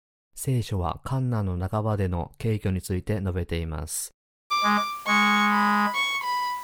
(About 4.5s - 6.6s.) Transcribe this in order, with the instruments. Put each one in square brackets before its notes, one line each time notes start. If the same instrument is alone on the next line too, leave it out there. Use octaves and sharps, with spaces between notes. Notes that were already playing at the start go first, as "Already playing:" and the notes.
Already playing: [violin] D6
[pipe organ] G#3
[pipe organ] G#3 [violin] C#6
[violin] B5
C#6
B5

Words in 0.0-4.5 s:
聖書は観難の半ばでの軽挙について述べています。